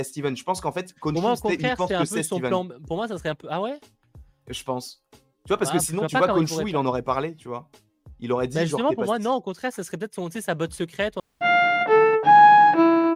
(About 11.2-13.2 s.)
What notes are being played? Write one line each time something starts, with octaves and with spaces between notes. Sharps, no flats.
F5
A4
G#5
E4